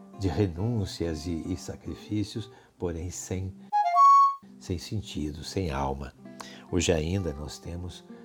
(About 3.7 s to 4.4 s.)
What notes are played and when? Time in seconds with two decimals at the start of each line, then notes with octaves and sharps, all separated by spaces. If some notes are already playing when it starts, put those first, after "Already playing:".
3.73 G#5
3.84 F5
3.95 C#6